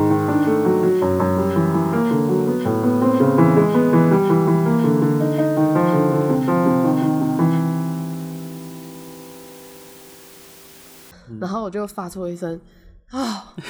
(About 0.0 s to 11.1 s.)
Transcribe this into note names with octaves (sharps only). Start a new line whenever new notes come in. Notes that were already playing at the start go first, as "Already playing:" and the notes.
Already playing: G#2 D#3
D#3
D4
A3
F#3
F#3
F#2
F#2
G3
E3
E3
A#3
D3
F#3
B3
A2
B3
C4
C#3
E3
G#3
B3
E3
G3
E3
E3
A#3
D3
D3
D#4
D#4
D#3
F3
D3
D3
C3
F3
C3
D#3
D#3
C3
E3